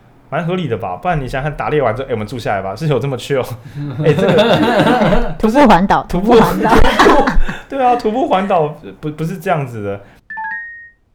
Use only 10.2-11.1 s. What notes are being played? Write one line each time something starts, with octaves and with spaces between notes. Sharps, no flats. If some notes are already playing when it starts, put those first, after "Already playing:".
A6
A5
G#6
A#6